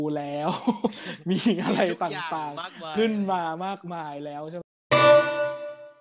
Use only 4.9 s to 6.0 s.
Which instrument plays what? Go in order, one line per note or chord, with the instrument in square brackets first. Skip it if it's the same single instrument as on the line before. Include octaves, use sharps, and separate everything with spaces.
[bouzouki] D4 E4